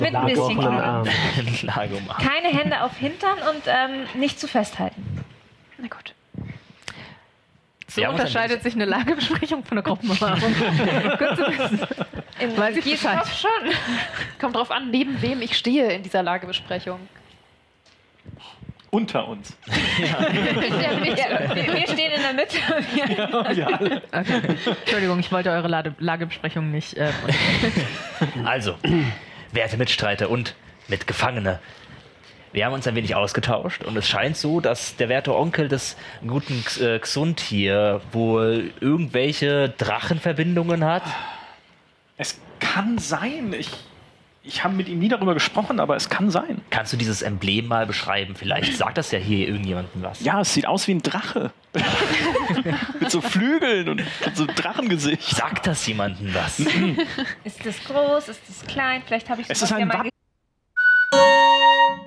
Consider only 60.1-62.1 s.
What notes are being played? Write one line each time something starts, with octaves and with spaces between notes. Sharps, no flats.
F#6
C#4 A#5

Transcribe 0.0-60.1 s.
noch Mit ein bisschen. Arm. Lage um Keine Hände auf Hintern und ähm, nicht zu festhalten. Na gut. So ein unterscheidet sich eine Lagebesprechung von einer Gruppenumarmung. Gut zu wissen. In Weiß ich Gießkopf schon. Kommt drauf an, neben wem ich stehe in dieser Lagebesprechung. Unter uns. Ja, wir, wir stehen in der Mitte. Ja, alle. Okay. Entschuldigung, ich wollte eure Lade Lagebesprechung nicht. Äh, Also, werte Mitstreiter und Mitgefangene, Wir haben uns ein wenig ausgetauscht und es scheint so, dass der werte Onkel des guten X- äh, Xund hier wohl irgendwelche Drachenverbindungen hat. Es kann sein. Ich, ich habe mit ihm nie darüber gesprochen, aber es kann sein. Kannst du dieses Emblem mal beschreiben? Vielleicht sagt das ja hier irgendjemandem was. Ja, es sieht aus wie ein Drache. mit so Flügeln und so einem Drachengesicht. Sagt das jemandem was? Ist das groß? Ist das klein? Vielleicht habe ich Es ist ja ein mal Wappen.